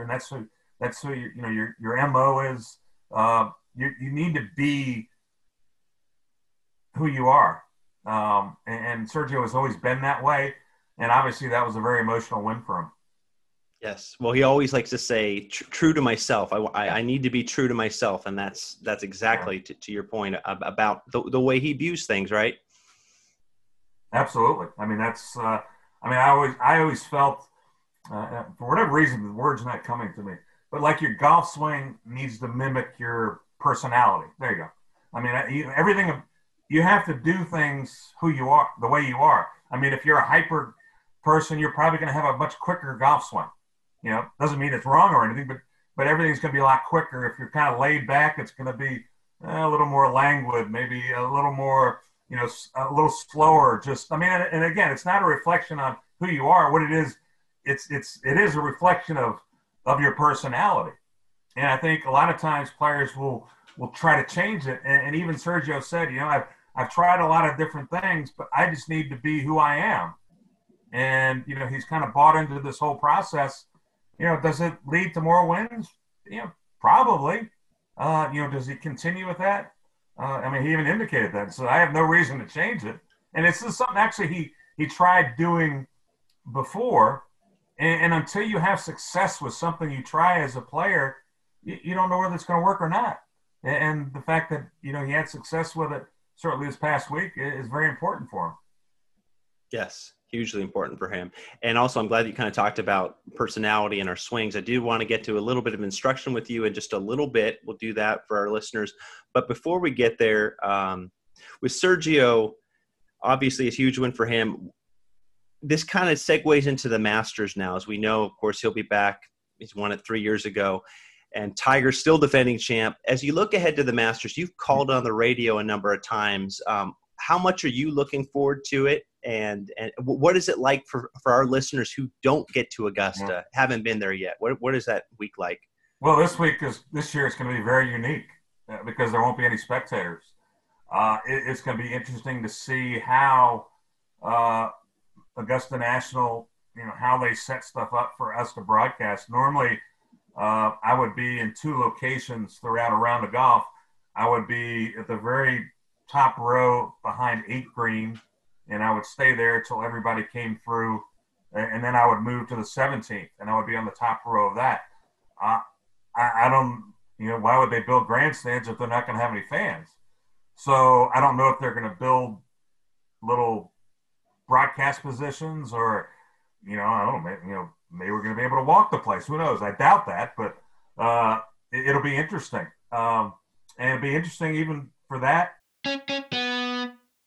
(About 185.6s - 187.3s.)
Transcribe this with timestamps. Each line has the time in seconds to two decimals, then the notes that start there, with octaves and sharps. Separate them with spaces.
185.86 C#4
186.09 C#4
186.33 B3